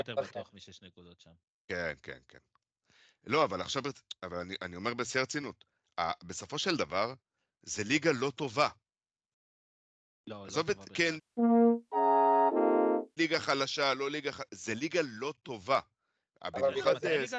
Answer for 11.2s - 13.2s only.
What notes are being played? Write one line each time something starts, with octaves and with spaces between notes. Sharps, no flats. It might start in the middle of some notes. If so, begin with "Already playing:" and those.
A#3
C#4 G#4 E5 F#5 A#5
A#3 C4 D#4 F4 G4 A4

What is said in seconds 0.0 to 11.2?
יותר לכם. בטוח משש נקודות שם. כן, כן, כן. לא, אבל עכשיו, אבל אני, אני אומר בשיא הרצינות, בסופו של דבר, זה ליגה לא טובה. לא, לא עזוב טובה כן, בכלל.